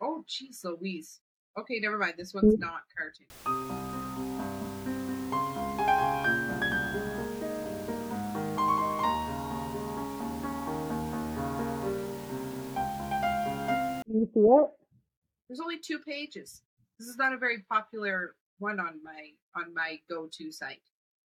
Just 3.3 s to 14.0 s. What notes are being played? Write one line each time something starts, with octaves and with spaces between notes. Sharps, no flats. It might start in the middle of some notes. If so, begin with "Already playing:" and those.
C3 D#6
C2
C4
C3
G2
G2
C4
C4
C#3 C6
C#2
G#3 G#5
G5
C#3 G#5
A#2 G6
C2
G#6
C2 G6
G#3
A#3
D#4
G2
A#3
G#2
D#3
D#3 C6
C#6
D#4 C6
C6
D#2 A#5
C#3
D#2
G#3
C#4
D#2
C#4
D#3
D#2
D#2
C#3
A#3
G3
G3
C3
C3
C#2 G5
C#2
G5
C#2 F5
C#3
C4 F5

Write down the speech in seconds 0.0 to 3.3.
Oh, jeez, Louise. Okay, never mind. This one's Mm. not cartoon.